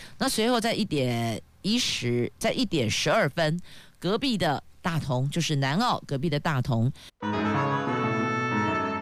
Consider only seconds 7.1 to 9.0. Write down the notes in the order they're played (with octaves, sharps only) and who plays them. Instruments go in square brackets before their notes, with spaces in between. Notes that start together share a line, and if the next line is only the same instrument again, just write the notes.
[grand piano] G#2 [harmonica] B4
[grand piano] F#2 [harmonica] G#4
[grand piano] G#2
[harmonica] A4
[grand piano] C#3 [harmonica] C#5
[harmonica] B4
[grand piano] B2 [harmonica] A4
[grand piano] A2
B2
G#2
F#2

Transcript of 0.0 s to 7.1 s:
那随后在一点一十，在一点十二分，隔壁的。大同就是南澳隔壁的大同，